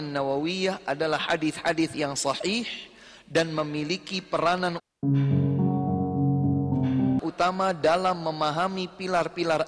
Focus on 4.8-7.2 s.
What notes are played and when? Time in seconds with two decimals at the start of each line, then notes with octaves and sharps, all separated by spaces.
5.03 C#3
5.30 F#2
5.59 F#3
5.87 F#2
6.15 C#3
6.43 F#2
6.72 C3
6.99 G3